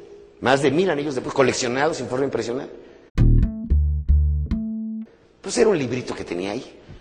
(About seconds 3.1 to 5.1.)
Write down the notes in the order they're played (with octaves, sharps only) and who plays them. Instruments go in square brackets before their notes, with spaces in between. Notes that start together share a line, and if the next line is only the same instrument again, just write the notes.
[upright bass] D#1 F4
A3
D2
D2
A3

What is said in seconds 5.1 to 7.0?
Pues era un librito que tenía ahí.